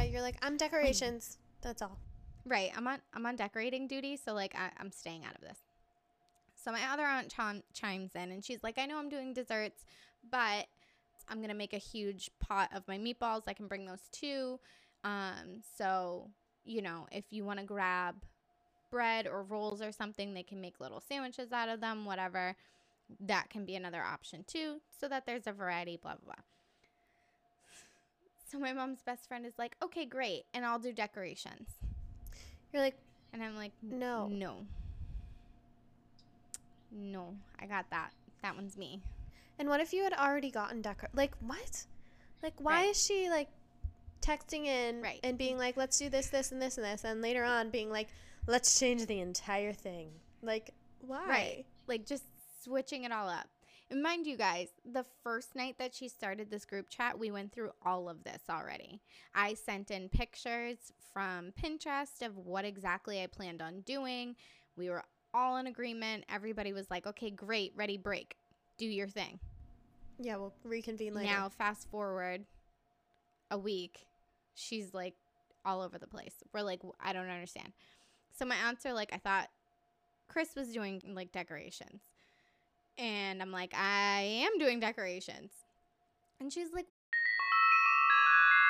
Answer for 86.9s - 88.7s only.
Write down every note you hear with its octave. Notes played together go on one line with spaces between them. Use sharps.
A#6
B6
C#6
E6
D#7
D6
G#6
F#6
C7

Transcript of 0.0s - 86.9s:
you're like, I'm decorations. That's all. Right. I'm on I'm on decorating duty, so like I, I'm staying out of this. So my other aunt chim- chimes in and she's like, I know I'm doing desserts, but I'm gonna make a huge pot of my meatballs. I can bring those too. Um, so you know, if you want to grab bread or rolls or something, they can make little sandwiches out of them. Whatever, that can be another option too, so that there's a variety. Blah blah blah. So my mom's best friend is like, okay, great, and I'll do decorations. You're like, And I'm like, No. no, no, I got that. That one's me. and what if you had already gotten decor? Like, what? Like, why Right. is she, like, texting in Right. and being like, let's do this, this, and this, and this, and later on being like, let's change the entire thing? Like, why? Right. Like just switching it all up. And mind you guys, the first night that she started this group chat, we went through all of this already. I sent in pictures from Pinterest of what exactly I planned on doing. We were all in agreement. Everybody was like, okay, great, ready, break. Do your thing. Yeah, we'll reconvene later. Now, fast forward a week, she's like all over the place. We're like, I don't understand. So my aunts are like, I thought Kris was doing like decorations. And I'm like, I am doing decorations. And she's like,